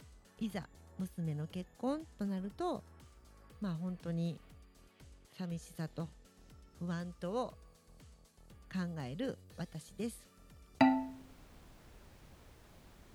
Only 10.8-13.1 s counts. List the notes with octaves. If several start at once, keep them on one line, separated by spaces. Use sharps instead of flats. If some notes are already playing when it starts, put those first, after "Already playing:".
C4 E5 A5